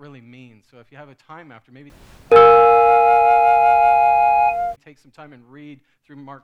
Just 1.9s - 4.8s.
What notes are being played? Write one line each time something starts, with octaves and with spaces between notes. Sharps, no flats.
A#4 F5 G#5 E6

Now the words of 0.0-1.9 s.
really means. So if you have a time after, maybe